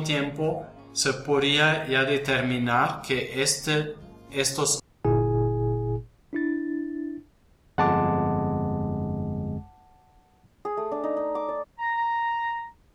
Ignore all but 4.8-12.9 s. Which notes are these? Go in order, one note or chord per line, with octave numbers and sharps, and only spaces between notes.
G1 A#2 E4 G#4 G#5
D4 E4 A6
G1 F2 G#3 F#5 A5 D6
G#4
A3
D4
D#4
D#4
D6
D5
A#5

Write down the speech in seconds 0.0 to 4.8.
tiempo se podría ya determinar que este, estas